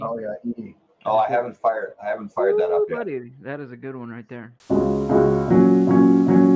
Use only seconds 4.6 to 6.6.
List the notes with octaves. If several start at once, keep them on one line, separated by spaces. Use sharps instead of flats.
C#2 C#3 G#3 F#4
C#2 C#3 G#3 F#4
A#2 F#3 C#4
A#2 F#3 C#4
A#2 F#3 C#4